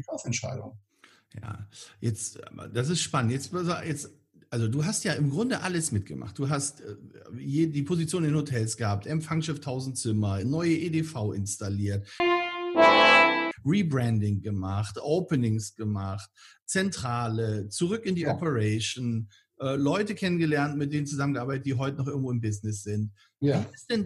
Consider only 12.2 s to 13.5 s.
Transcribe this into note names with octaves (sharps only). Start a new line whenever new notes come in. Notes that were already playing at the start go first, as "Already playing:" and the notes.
Already playing: F4
G2 E3 A3 C4 E4